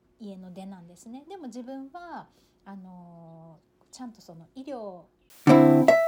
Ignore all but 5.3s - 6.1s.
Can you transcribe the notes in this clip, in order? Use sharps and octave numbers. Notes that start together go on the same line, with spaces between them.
D3 C4 E4
E5